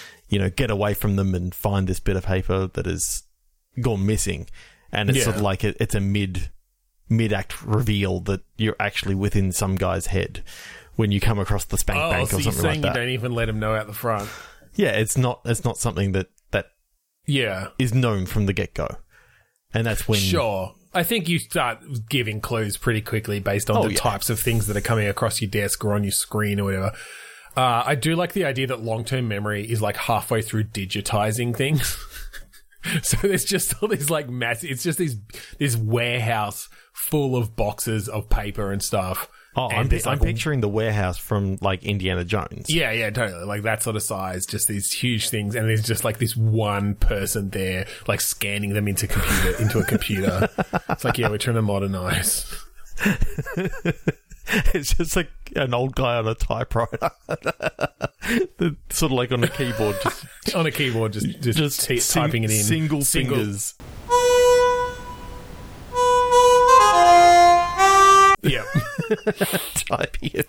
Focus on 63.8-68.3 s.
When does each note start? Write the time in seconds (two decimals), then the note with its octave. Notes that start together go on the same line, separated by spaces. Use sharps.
64.10 B4
65.94 B4
66.31 B4
66.68 C5
66.80 G#4
66.92 F4
67.04 F4
67.78 G4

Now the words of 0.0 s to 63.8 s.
you know, get away from them and find this bit of paper that has gone missing. And it's Yeah. sort of like a, it's a mid, mid act reveal that you're actually within some guy's head when you come across the spank Oh, bank so or you're something saying like that. you don't even let him know out the front? Yeah, it's not, it's not something that, that Yeah, is known from the get go. And that's when sure. I think you start giving clues pretty quickly based on Oh, the yeah. types of things that are coming across your desk or on your screen or whatever. Uh, I do like the idea that long term memory is like halfway through digitizing things. so there's just all these like massive, it's just this, this warehouse full of boxes of paper and stuff. Oh, I'm, pi- it's I'm like- picturing the warehouse from like Indiana Jones. Yeah, yeah, totally. Like that sort of size, just these huge things, and there's just like this one person there, like scanning them into computer into a computer. it's like, yeah, we're trying to modernize. it's just like an old guy on a typewriter, The- sort of like on a keyboard, just on a keyboard, just just, Just t- sing- typing it in single fingers.